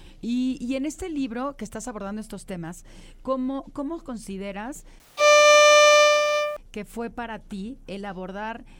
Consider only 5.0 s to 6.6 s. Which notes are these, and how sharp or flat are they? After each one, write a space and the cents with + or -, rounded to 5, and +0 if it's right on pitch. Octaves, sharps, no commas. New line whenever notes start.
D5 +20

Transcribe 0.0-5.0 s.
Y, y, en este libro que estás abordando estos temas, ¿cómo, ¿cómo consideras